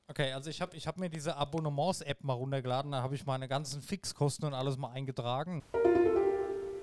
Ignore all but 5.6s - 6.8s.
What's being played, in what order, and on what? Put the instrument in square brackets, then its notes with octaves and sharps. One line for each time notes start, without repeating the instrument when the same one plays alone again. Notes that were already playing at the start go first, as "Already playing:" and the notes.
[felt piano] A#4
F4
F4
A4
G4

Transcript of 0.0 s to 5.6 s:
Okay, also ich habe ich hab mir diese Abonnements-App mal runtergeladen, da habe ich meine ganzen Fixkosten und alles mal eingetragen.